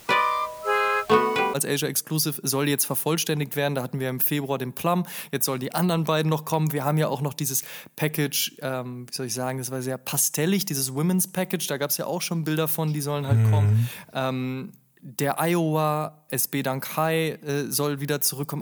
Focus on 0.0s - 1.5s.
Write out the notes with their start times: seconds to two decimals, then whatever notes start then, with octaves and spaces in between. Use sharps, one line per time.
0.09 B4 D5 D#5 C6 D6
0.64 G#4 C5 E6
1.09 A3 B3 F#4 F#5
1.36 G3 B4